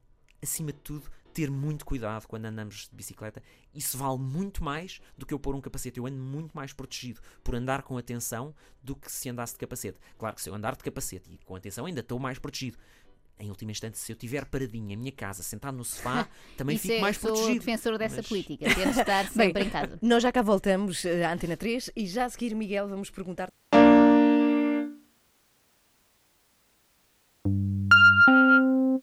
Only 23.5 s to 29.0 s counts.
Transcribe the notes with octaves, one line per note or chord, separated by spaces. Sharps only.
A#3 D4
G2
F6
C4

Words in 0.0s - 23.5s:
acima de tudo, ter muito cuidado quando andamos de bicicleta. Isso vale muito mais do que eu pôr um capacete. Eu ando muito mais protegido por andar com atenção do que se andasse de capacete. Claro que se eu andar de capacete e com atenção, ainda estou mais protegido. Em última instância, se eu estiver paradinho em minha casa, sentado no sofá, também Isso fico é, mais sou protegido. defensor dessa Mas- política, ter de estar Bem, sempre em casa. Nós já cá voltamos eh, à Antena 3 e já a seguir, Miguel, vamos perguntar